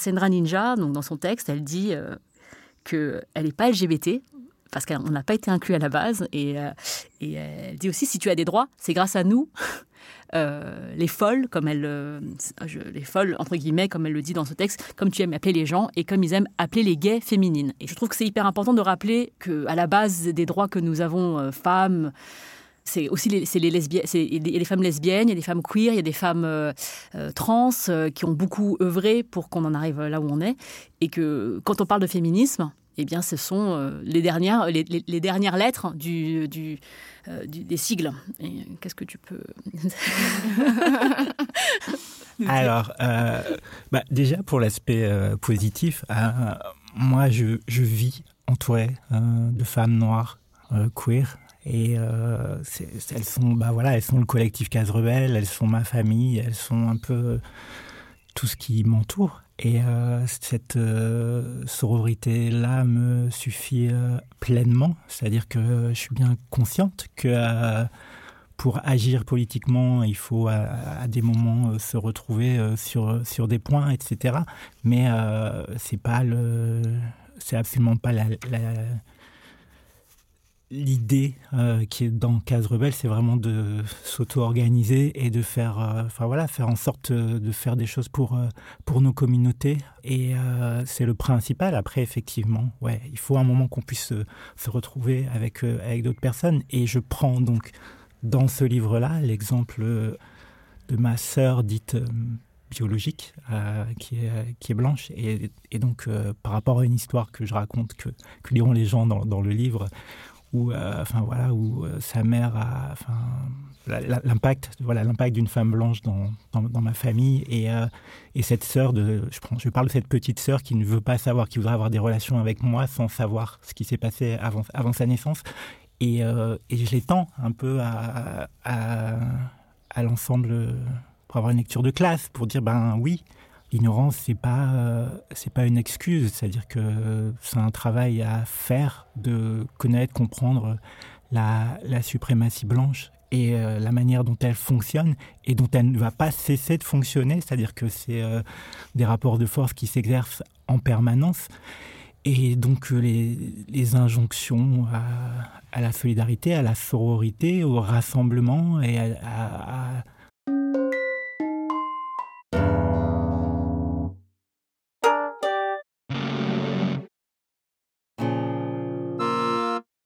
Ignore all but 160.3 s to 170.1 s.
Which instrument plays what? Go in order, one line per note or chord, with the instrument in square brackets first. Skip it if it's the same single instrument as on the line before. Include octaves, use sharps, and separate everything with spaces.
[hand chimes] C#4
C5
B6
D#4
C6
B5
[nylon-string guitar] E2 G2 C#3
[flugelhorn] D4 [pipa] G#4 A#4
[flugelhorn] G4 [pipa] D5
[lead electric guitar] C#3 A#3 [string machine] F#3 G3 A3
[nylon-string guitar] A#2 C#3 F3
[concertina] A#3 F4 E6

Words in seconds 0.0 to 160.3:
Sendra Ninja, donc dans son texte, elle dit qu'elle n'est pas LGBT, parce qu'on n'a pas été inclus à la base. Et, euh, et, elle dit aussi, si tu as des droits, c'est grâce à nous. Euh, les folles, comme elle, euh, les folles entre guillemets, comme elle le dit dans ce texte, comme tu aimes appeler les gens et comme ils aiment appeler les gays féminines. Et je trouve que c'est hyper important de rappeler que à la base des droits que nous avons, femmes, c'est aussi les, les lesbiennes, il y a des femmes lesbiennes, il y a des femmes queer, il y a des femmes euh, euh, trans euh, qui ont beaucoup œuvré pour qu'on en arrive là où on est, et que quand on parle de féminisme, eh bien, ce sont les dernières, les, les, dernières lettres du, du, du des sigles. Qu'est-ce que tu peux Alors, bah, déjà pour l'aspect positif, moi, je, je, vis entouré de femmes noires queer et euh, elles sont, bah voilà, elles sont le collectif Case Rebelle, elles sont ma famille, elles sont un peu tout ce qui m'entoure. Et euh, cette euh, sororité-là me suffit euh, pleinement, c'est-à-dire que je suis bien consciente que euh, pour agir politiquement, il faut à, à des moments se retrouver sur sur des points, etc. Mais c'est pas le, c'est absolument pas la, la l'idée euh, qui est dans Case Rebelle, c'est vraiment de s'auto-organiser et de faire, euh, enfin voilà, faire en sorte de faire des choses pour euh, pour nos communautés. Et euh, c'est le principal. Après, effectivement, ouais, il faut un moment qu'on puisse se retrouver avec avec d'autres personnes. Et je prends donc dans ce livre-là l'exemple de ma sœur dite biologique euh, qui, est, qui est blanche et, et donc euh, par rapport à une histoire que je raconte que, que liront les gens dans, dans le livre où, euh, enfin voilà, où euh, sa mère a, enfin, l'impact, voilà, l'impact d'une femme blanche dans, dans, ma famille et, euh, et cette sœur de, je, prends, je parle de cette petite sœur qui ne veut pas savoir, qui voudrait avoir des relations avec moi sans savoir ce qui s'est passé avant, avant sa naissance. Et, euh, et je l'étends un peu à, à, à l'ensemble pour avoir une lecture de classe, pour dire ben oui, l'ignorance c'est pas euh, c'est pas une excuse. C'est à dire que c'est un travail à faire de connaître comprendre la, la suprématie blanche et euh, la manière dont elle fonctionne et dont elle ne va pas cesser de fonctionner. C'est à dire que c'est euh, des rapports de force qui s'exercent en permanence. Et donc euh, les, les injonctions à, à la solidarité à la sororité au rassemblement et à, à